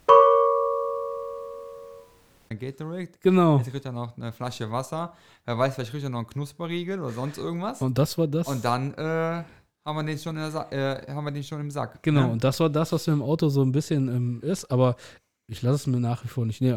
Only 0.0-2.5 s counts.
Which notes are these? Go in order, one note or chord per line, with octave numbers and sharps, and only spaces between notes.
A#4 C#5 B5 C#6 D6